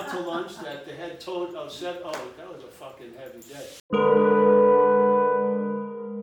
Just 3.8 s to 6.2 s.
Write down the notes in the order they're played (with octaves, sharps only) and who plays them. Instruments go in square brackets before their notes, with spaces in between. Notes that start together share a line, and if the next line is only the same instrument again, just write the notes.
[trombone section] D3 B4 [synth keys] G#3 A#4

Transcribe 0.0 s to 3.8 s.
out to lunch that the head told, oh, seven, oh, that was a fucking heavy day.